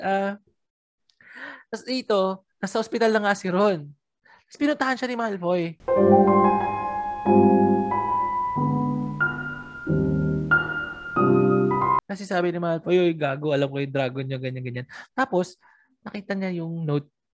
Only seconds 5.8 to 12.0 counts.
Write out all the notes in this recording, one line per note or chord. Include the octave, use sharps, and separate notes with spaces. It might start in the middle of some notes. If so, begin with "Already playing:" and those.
C5
G#2 G3 D4 F4 D5
G5
C6
G#5
G#5
G#2 G3 C4 F4 G#5
B5
D3 G#3 B3 B5
F6
D#2 D#3 G3 C4 D#4
F6
C3 G3 D4 F4 D#6
B5
C6